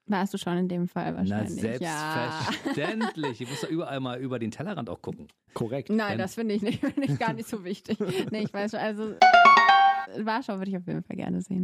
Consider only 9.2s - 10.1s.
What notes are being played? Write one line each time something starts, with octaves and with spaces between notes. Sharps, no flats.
F#5
F5
C#6
A#5
G5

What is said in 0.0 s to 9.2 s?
Warst du schon in dem Fall Na, wahrscheinlich? Ja. selbstverständlich. Ich muss da überall mal über den Tellerrand auch gucken. Korrekt. Nein, Wenn- das finde ich nicht, finde ich gar nicht so wichtig. Nee, ich weiß schon, also